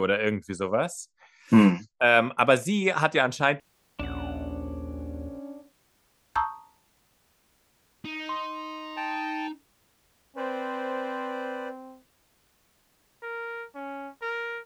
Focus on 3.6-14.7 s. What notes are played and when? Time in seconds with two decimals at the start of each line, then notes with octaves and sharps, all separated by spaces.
3.99 A#1 D#2 C#4 D4 F#5
6.35 A5 A#5 C#6 D#6 E6 G6
8.05 D#4
8.29 C6
8.97 G5 A5
10.37 C4 B4 C5 D5
13.22 A#4
13.75 C#4
14.22 A#4